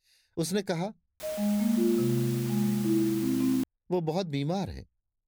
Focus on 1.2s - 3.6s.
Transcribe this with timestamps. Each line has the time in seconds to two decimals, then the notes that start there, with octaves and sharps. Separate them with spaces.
1.23 D#5
1.37 G#3
1.60 A#3
1.77 F4
1.98 C3
2.49 G#3
2.84 E4
3.22 C4
3.40 C4